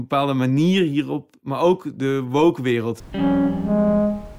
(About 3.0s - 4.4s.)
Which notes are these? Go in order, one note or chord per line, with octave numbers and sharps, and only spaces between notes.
F2 G3 C#4
G#3